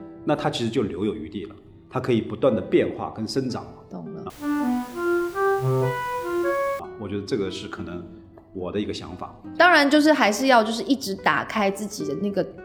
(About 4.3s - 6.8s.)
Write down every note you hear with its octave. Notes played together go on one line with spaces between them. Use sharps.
D4
B3
F4
G4
C3
B4
F4
C#5